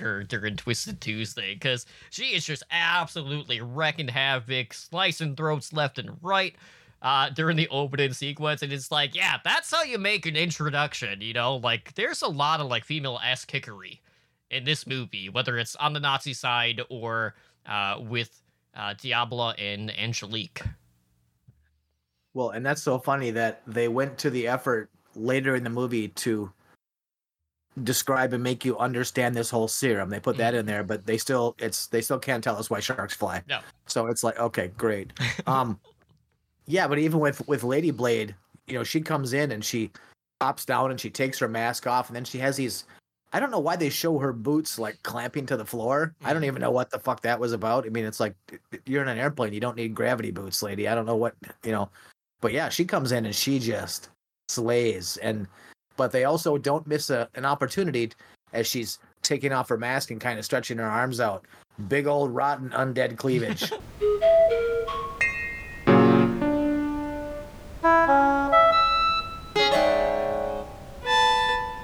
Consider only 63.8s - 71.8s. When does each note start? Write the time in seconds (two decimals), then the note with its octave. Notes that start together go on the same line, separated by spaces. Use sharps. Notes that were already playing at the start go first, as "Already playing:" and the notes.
64.01 G#4
64.21 E5
64.49 A#4
64.87 C#6
65.21 A#6 C7 D#7 E7
65.87 A#2 C#3 F#3
66.41 D4
67.83 E4
68.08 C#4
68.52 E5
68.72 E6
69.56 C#4 G#4
69.71 G#2 C#5 D5 E5 G5
71.03 B4 A5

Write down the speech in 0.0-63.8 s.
her during twisted tuesday because she is just absolutely wrecking havoc slicing throats left and right uh during the opening sequence. And it's like yeah that's how you make an introduction you know? Like there's a lot of like female ass kickery in this movie whether it's on the nazi side or uh with uh diabla and angelique Well, and that's so funny that they went to the effort later in the movie to describe and make you understand this whole serum. They put that in there, but they still it's they still can't tell us why sharks fly. No. So it's like, okay, great. Um yeah, but even with with Lady Blade, you know, she comes in and she pops down and she takes her mask off and then she has these I don't know why they show her boots like clamping to the floor. I don't even know what the fuck that was about. I mean, it's like you're in an airplane, you don't need gravity boots, lady. I don't know what, you know. But yeah, she comes in and she just slays and but they also don't miss a, an opportunity as she's taking off her mask and kind of stretching her arms out. Big old rotten undead cleavage.